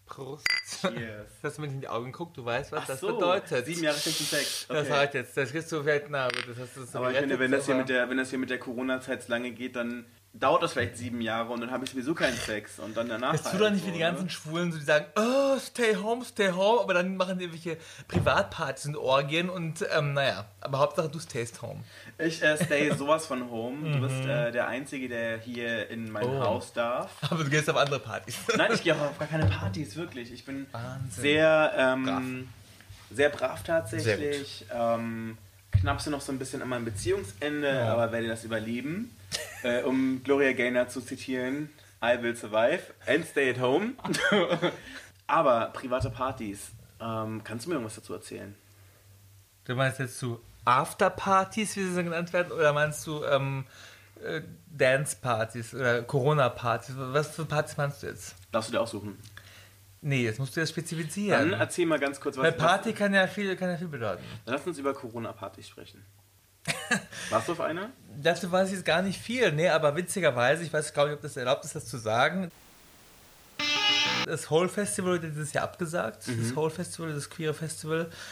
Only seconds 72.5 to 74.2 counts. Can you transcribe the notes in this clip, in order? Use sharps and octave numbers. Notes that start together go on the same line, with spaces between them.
D4
G#4
D4
B1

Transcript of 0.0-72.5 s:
Prost. Cheers. Dass mir in die Augen guckst, du weißt, was Ach das so, bedeutet. Sieben Jahre schlechten Sex. Okay. Das heißt jetzt, das kriegst du vielleicht nah, aber das hast du so aber ich finde, wenn das hier mit der, wenn das hier mit der Corona-Zeit lange geht, dann dauert das vielleicht sieben Jahre und dann habe ich sowieso keinen Sex und dann danach. Jetzt tu halt doch nicht so, wie die ne? ganzen Schwulen, so die sagen, oh, stay home, stay home, aber dann machen die irgendwelche Privatpartys und Orgien und ähm, naja, aber Hauptsache du stayst home. Ich äh, stay sowas von home. Du bist äh, der Einzige, der hier in mein Mhm. Oh. Haus darf. Aber du gehst auf andere Partys. Nein, ich gehe auch auf gar keine Partys, wirklich. Ich bin Wahnsinn. sehr, ähm, sehr brav tatsächlich. Ähm, knapse noch so ein bisschen an meinem Beziehungsende, aber werde das überleben. äh, um Gloria Gaynor zu zitieren, I will survive and stay at home. aber private Partys, ähm, kannst du mir irgendwas dazu erzählen? Du meinst jetzt zu Afterpartys, wie sie so genannt werden, oder meinst du ähm, äh, Dance-Partys oder Corona-Partys? Was für Partys meinst du jetzt? Darfst du dir aussuchen? Nee, jetzt musst du das spezifizieren. Dann erzähl mal ganz kurz was. Weil Party kann ja viel, kann ja viel bedeuten. lass uns über Corona-Partys sprechen. Warst du auf einer? Dazu weiß ich jetzt gar nicht viel. Nee, aber witzigerweise, ich weiß gar nicht, ob das erlaubt ist, das zu sagen.